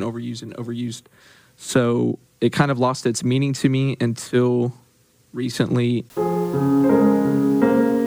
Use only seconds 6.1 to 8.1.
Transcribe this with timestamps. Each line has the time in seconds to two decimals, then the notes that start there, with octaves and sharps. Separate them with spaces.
6.17 F3 G#4
6.53 C#3
6.84 C5
6.89 G#3 A#4
7.25 C#3
7.62 A#3 C5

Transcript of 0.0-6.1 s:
overused and overused. So it kind of lost its meaning to me until recently.